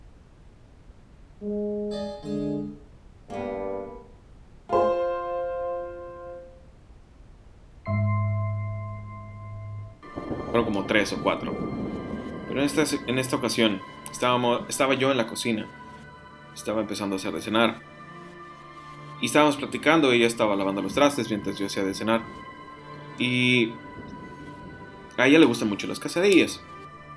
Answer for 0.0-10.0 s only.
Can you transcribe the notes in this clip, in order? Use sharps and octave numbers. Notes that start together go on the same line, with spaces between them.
G#3
G#4 D5 D#5
D3 G#3 D#6
G2 A#3 B3
F4 C5
G#2 E5 C6 C7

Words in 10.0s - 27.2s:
Fueron como tres o cuatro. Pero en esta, ocasión estaba yo en la cocina. Estaba empezando a hacer de cenar. Y estábamos platicando, ella estaba lavando los trastes mientras yo hacía de cenar. Y a ella le gustan mucho las quesadillas.